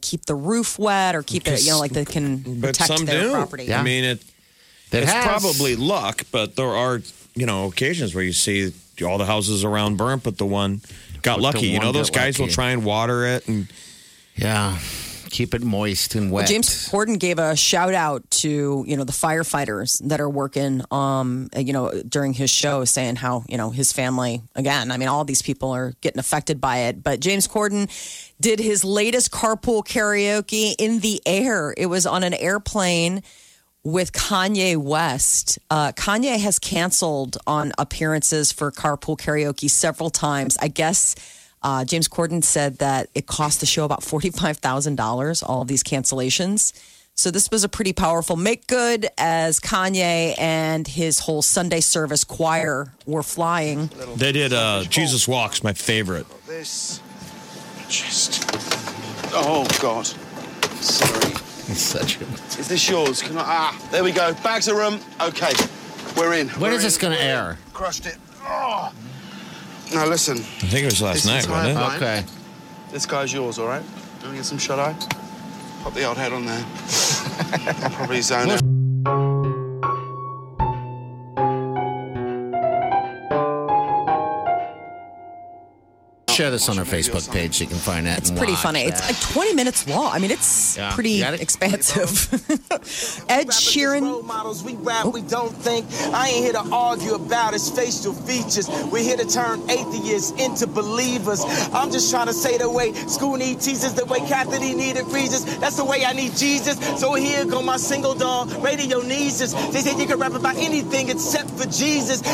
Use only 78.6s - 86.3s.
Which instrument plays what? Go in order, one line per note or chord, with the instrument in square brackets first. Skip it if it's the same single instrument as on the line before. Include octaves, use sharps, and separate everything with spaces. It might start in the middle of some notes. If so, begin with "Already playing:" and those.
Already playing: [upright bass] C3
[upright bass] C#3 [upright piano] C#6
[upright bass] C3
[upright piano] C#6
[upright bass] B2 [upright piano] A5
[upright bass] C3 [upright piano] G#5
[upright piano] F#5
[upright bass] B2
[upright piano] F5
E5
F5
F#5
G5
[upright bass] D3
[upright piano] G#5
G#5
[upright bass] D#3 [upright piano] G5
[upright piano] F5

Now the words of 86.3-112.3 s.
share this on our Watch a movie or Facebook something. page so you can find that. It's and pretty watch funny. It's that. like 20 minutes long. I mean, it's Yeah. pretty You got it? expansive. Ed Sheeran. Role models, we rap, we don't think. I ain't here to argue about his facial features. We're here to turn atheists into believers. I'm just trying to say the way school need teachers, the way Kathie Lee needed Regis. That's the way I need Jesus. So here go my single dog, radio nieces. They say you can rap about anything except for Jesus.